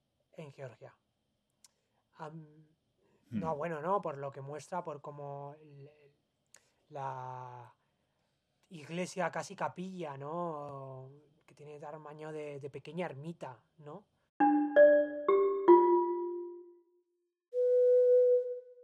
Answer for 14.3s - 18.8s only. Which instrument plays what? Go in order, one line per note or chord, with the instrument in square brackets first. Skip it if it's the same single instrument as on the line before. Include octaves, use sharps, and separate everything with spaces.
[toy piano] D4
D5
G4
F4
[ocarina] B4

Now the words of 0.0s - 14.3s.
en Georgia. No, hmm. bueno, no, por lo que muestra, por cómo la iglesia casi capilla, ¿no? Que tiene tamaño de, de pequeña ermita, ¿no?